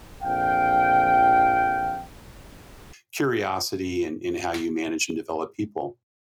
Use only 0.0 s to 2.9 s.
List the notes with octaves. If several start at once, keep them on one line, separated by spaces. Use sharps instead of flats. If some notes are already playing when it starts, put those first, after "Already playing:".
A#1 F2 F5 G5